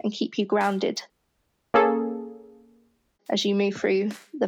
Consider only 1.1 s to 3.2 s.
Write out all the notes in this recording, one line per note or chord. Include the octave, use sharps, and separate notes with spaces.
A#3 C#4 G#4 A4